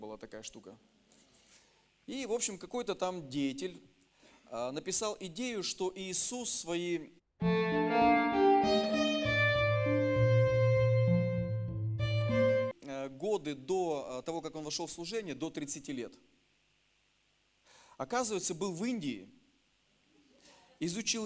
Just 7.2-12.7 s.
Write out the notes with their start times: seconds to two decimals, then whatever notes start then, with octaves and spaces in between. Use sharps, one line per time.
7.42 F3 A3
7.72 D4
7.87 A#3
8.01 D4
8.32 D4 G4
8.63 A3 D#5
8.93 D4 D#5
9.24 A2 D5
9.55 A2
9.70 C5
9.86 D4
10.16 A#2
10.47 A#2
10.76 A#2
11.07 F3
11.38 A2
11.68 A2
11.99 A2 D5
12.29 A#3 C5